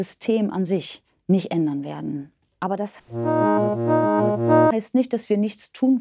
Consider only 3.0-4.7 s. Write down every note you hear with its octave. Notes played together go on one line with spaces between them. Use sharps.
A#2
D#4
G#3
A#2
A#2
D#4
G#3
A#2
A#2
D#4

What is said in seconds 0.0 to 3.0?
System an sich nicht ändern werden. Aber das